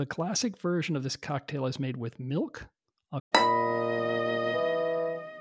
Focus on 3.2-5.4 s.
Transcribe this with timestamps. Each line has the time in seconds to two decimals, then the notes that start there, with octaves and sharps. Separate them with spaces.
3.35 A#2 D#5 B5
4.53 E3